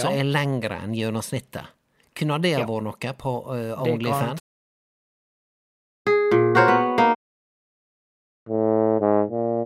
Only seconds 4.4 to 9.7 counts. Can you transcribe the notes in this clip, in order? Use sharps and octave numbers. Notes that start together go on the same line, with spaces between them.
G#4
A#2
F#4 A#4 C5 C#5
B3
A#3 D#4
A2
G#2
A#2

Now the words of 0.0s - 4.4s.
som er lengre enn gjennomsnittet. Kunne det ha Ja. vært noe på uh, Det kan, Onlyfans?